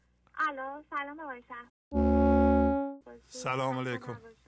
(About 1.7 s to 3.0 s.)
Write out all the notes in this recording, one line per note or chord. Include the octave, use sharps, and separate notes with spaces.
D2 C#4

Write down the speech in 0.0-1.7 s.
الو سلام آقای